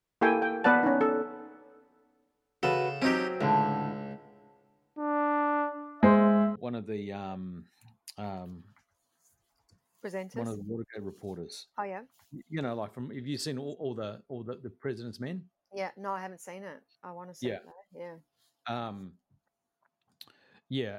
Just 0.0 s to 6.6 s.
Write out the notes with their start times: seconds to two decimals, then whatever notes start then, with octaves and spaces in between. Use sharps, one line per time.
0.21 A#3 E4 G4 A4 G5 G#5
0.42 G5
0.64 B3 B4 D5 F#5 A5
0.83 C#4 D#4
1.01 A4
2.63 C#3 F#4 A4 B4
3.02 F#3 C4 C#4 D#4 G4
3.41 C#2 A2 D3
4.99 D4
6.03 G#3 C5 E5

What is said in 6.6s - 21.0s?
one of the um, um, presenters, one of the Watergate reporters. Oh yeah, you know, like from have you seen all, all the all the, the president's men? Yeah, no, I haven't seen it. I want to see yeah. it. Though. Yeah. Um, yeah,